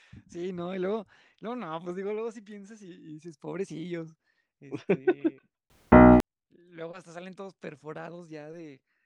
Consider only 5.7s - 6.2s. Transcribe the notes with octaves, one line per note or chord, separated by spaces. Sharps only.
B1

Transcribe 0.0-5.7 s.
sí, no, y luego, luego no, pues digo, luego si piensas y, y dices, pobrecillos, este,